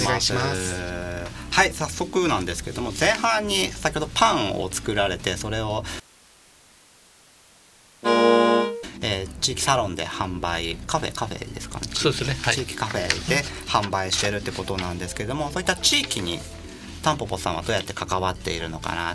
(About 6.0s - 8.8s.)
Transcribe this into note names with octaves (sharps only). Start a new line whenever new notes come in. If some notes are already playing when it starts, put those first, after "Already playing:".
A#2 G#3 A#4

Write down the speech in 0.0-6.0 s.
お願いします。はい早速なんですけども前半に先ほどパンを作られてそれを、